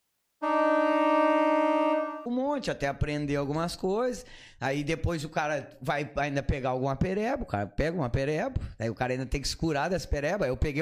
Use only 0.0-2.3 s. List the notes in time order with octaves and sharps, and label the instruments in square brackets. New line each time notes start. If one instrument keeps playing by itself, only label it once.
[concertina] D4 D#4